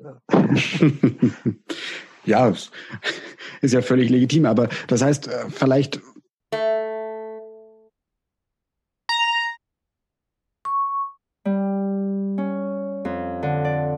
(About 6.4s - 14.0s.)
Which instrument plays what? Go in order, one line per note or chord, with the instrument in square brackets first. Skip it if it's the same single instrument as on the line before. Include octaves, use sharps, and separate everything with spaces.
[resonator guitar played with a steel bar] A3
[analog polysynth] A#5
[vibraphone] C#6
[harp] G3
C#4
F2
D3
D5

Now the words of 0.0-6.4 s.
Ja. ja, ist ja völlig legitim. Aber das heißt, äh, vielleicht